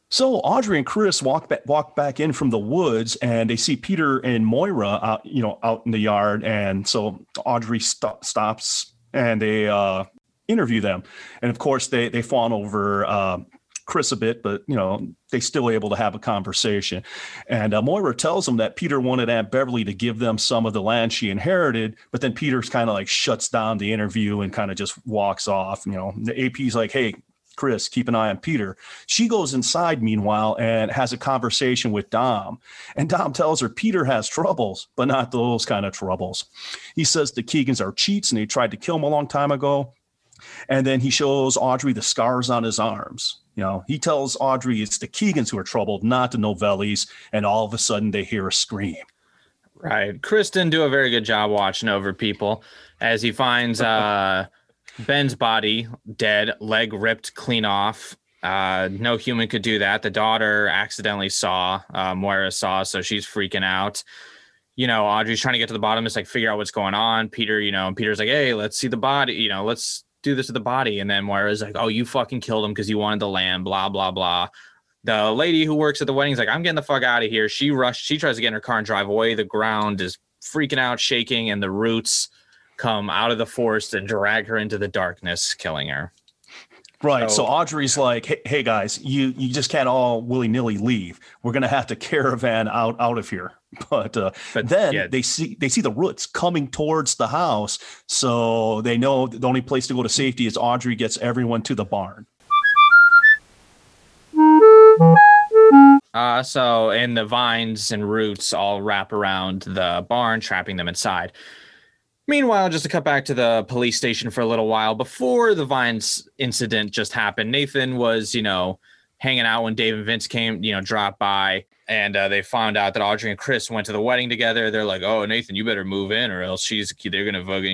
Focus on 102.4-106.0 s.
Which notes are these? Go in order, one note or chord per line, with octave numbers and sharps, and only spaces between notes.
D6
G#6
D6
F6
F6
A6
D#4
A4
E3
G#5
A4
C#4